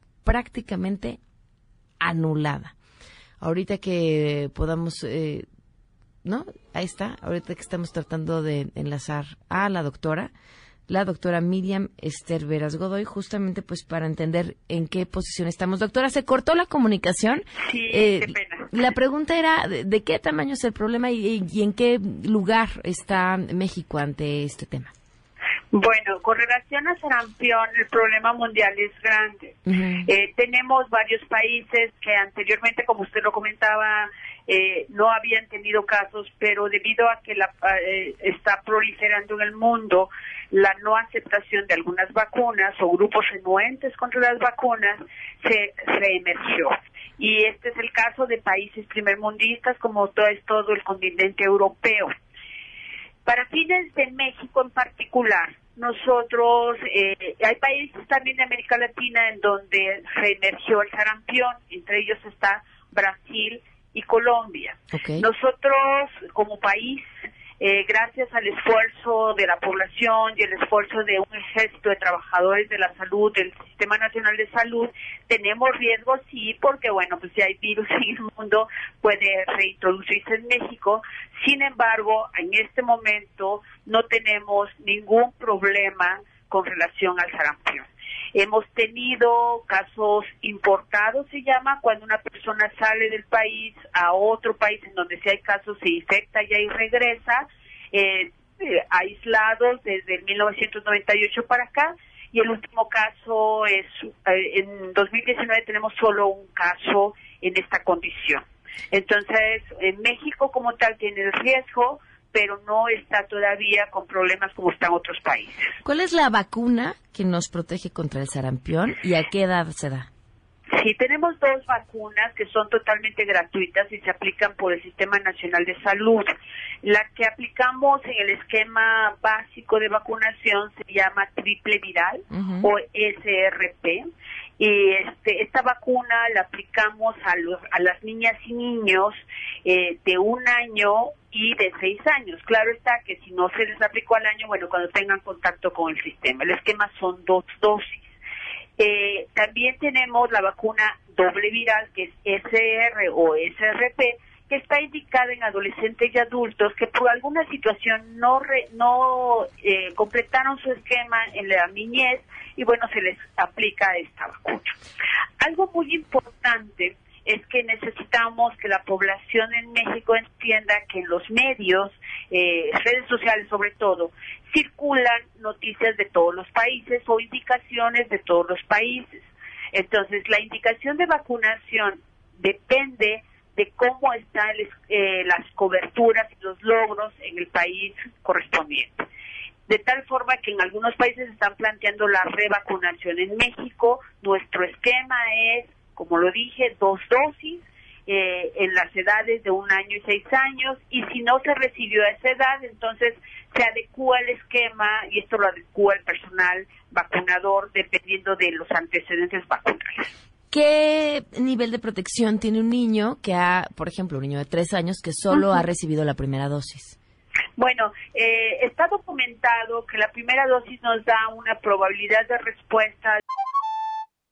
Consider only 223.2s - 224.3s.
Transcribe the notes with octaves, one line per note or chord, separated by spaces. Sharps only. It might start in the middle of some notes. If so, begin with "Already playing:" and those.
C6
G5
C6
C#6
A5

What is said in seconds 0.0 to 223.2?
prácticamente anulada. Ahorita que podamos, eh, ¿no? Ahí está, ahorita que estamos tratando de enlazar a la doctora, la doctora Miriam Esther Veras Godoy, justamente pues para entender en qué posición estamos. Doctora, ¿se cortó la comunicación? Sí, eh, qué pena. La pregunta era de, qué tamaño es el problema y en qué lugar está México ante este tema. Bueno, con relación a sarampión, el problema mundial es grande. Eh, tenemos varios países que anteriormente, como usted lo comentaba, eh, no habían tenido casos, pero debido a que la, eh, está proliferando en el mundo la no aceptación de algunas vacunas o grupos renuentes contra las vacunas, se reemergió. Y este es el caso de países primermundistas como todo, es todo el continente europeo. Para fines de México en particular, nosotros, eh, hay países también de América Latina en donde se emergió el sarampión, entre ellos está Brasil y Colombia. Nosotros, como país, eh, gracias al esfuerzo de la población y el esfuerzo de un ejército de trabajadores de la salud, del Sistema Nacional de Salud, tenemos riesgos, sí, porque, bueno, pues si hay virus en el mundo, puede reintroducirse en México. Sin embargo, en este momento no tenemos ningún problema con relación al sarampión. Hemos tenido casos importados, se llama, cuando una persona sale del país a otro país en donde si hay casos se infecta y ahí regresa, eh, eh aislados desde 1998 para acá. Y el último caso es, eh, en 2019 tenemos solo un caso en esta condición. Entonces, en México como tal tiene el riesgo, pero no está todavía con problemas como están otros países. ¿Cuál es la vacuna que nos protege contra el sarampión y a qué edad se da? Sí, tenemos dos vacunas que son totalmente gratuitas y se aplican por el Sistema Nacional de Salud. La que aplicamos en el esquema básico de vacunación se llama triple viral o SRP este, esta vacuna la aplicamos a, los, a las niñas y niños eh, de un año y de seis años. Claro está que si no se les aplicó al año, bueno, cuando tengan contacto con el sistema. El esquema son dos dosis. Eh, también tenemos la vacuna doble viral, que es SR o SRP, que está indicada en adolescentes y adultos que por alguna situación no, no eh, completaron su esquema en la niñez y bueno, se les aplica esta vacuna. Algo muy importante es que necesitamos que la población en México entienda que en los medios, eh, redes sociales sobre todo, circulan noticias de todos los países o indicaciones de todos los países. Entonces, la indicación de vacunación depende de cómo están eh, las coberturas y los logros en el país correspondiente. de tal forma que en algunos países están planteando la revacunación. En México, nuestro esquema es, como lo dije, dos dosis eh, en las edades de un año y seis años, y si no se recibió a esa edad, entonces se adecúa el esquema y esto lo adecúa el personal vacunador dependiendo de los antecedentes vacunales. ¿Qué nivel de protección tiene un niño que ha, por ejemplo, un niño de tres años que solo ha recibido la primera dosis? Bueno, eh, está documentado que la primera dosis nos da una probabilidad de respuesta